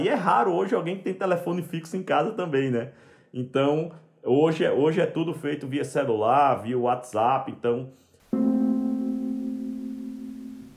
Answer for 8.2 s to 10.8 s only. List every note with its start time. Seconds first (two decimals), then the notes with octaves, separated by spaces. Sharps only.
8.33 A3 A#3 C4 F#4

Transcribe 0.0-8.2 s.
E é raro hoje alguém que tem telefone fixo em casa também, né? Então, hoje, é, hoje é tudo feito via celular, via WhatsApp, então